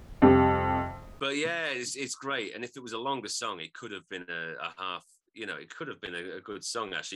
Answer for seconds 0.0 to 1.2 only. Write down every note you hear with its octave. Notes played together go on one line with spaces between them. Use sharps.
F2 C3 G3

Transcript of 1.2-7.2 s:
But yeah, it's, it's great. And if it was a longer song, it could have been a, a half, you know, it could have been a, a good song actually.